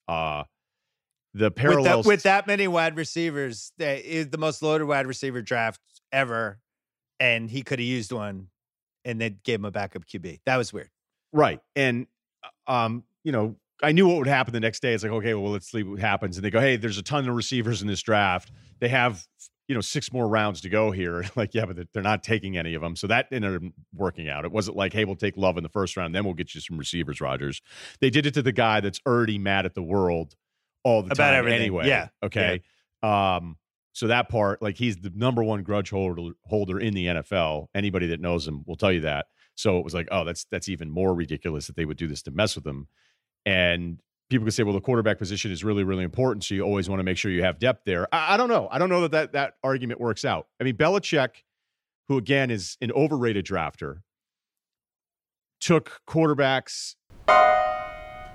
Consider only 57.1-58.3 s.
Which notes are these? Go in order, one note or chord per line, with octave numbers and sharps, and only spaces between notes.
D#5 F5 F#5 C6